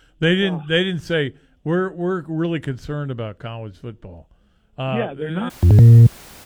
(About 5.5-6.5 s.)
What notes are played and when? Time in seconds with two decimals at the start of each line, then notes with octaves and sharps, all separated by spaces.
5.63 F2
5.71 G#2
5.79 A#2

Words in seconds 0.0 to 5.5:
They didn't they didn't say we're we're really concerned about college football. Uh, Yeah, they're not.